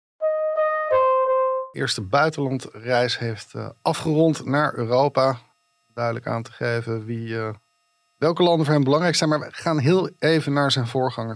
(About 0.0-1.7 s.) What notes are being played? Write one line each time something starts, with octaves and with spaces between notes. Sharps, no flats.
D#5
D#5
C5
C5